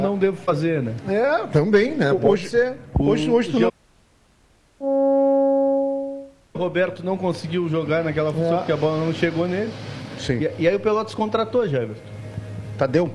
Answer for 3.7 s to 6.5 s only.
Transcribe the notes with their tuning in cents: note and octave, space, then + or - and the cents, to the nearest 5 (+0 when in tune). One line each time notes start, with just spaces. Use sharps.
C#4 -20